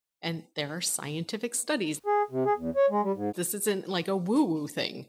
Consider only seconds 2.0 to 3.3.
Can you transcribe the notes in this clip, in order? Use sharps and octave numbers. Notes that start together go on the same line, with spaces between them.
G#4
C3
G#4
E2
C#5
G#3
G3
G#2